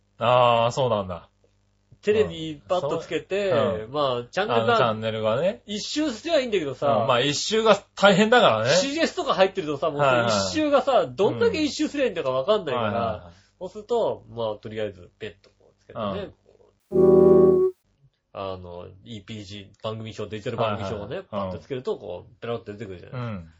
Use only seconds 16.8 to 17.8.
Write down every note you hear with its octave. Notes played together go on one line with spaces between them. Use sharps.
E2 G3 F#4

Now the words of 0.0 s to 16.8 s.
ああ、そうなんだ。テレビパッとつけて、まあ、チャンネあのチャルがンネルがね。一周すりゃいいんだけどうんさ、まあ一周が大変だからね。CS とか入ってるとさ、もう一周がさ、どんだけ一周すりゃいいんだかわかんないから、そうすると、まあ、とりあえず、ペットこうつけてうんね、